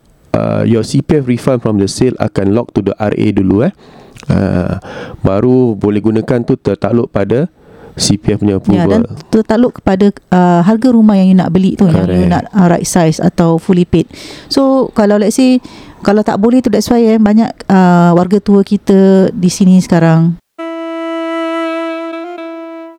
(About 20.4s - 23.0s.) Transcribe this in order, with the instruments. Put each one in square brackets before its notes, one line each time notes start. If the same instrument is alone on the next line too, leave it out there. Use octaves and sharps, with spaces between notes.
[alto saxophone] E4
E4
F4
E4